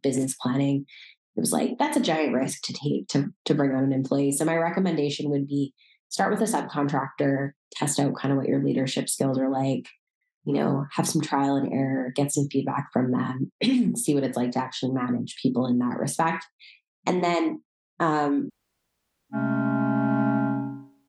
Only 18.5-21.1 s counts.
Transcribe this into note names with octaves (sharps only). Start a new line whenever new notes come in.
C3 G#3 A3 C#4